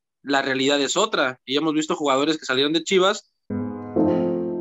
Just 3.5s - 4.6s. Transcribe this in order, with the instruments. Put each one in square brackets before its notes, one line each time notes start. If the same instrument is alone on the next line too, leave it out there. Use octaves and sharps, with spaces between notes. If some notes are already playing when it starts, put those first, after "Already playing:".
Already playing: [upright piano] G#2 G#3 B3
F3 A3 C4 D#4